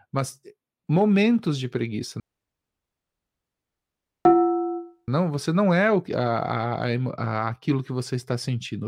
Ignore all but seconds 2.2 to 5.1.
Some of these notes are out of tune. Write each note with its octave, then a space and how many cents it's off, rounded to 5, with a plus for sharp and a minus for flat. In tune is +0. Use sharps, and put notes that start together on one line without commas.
F4 -35 F#5 -20 E6 +0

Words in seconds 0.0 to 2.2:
Mas momentos de preguiça.